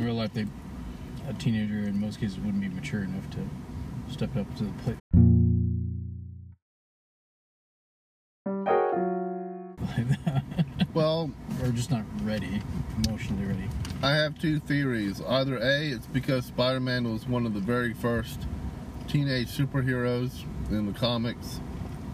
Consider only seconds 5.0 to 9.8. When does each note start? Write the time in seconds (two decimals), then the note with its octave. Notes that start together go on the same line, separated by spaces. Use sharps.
5.13 F2 A#2
8.46 G3
8.66 F#4 G#4 A#4 C#5 D#5 G5
8.92 F#3 F4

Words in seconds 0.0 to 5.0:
real life, they a teenager in most cases wouldn't be mature enough to step up to the plate